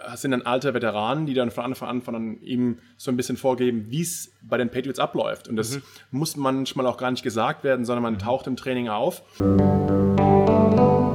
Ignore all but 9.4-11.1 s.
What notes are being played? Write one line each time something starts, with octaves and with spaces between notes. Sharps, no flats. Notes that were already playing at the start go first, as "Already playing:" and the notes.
Already playing: G2 F#3
D3
G2
D3 G3
G2 A3
A3
D3 B3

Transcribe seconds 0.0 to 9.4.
sind dann alte Veteranen, die dann von Anfang an von ihm so ein bisschen vorgeben, wie es bei den Patriots abläuft. Und das mhm. muss manchmal auch gar nicht gesagt werden, sondern man taucht im Training auf.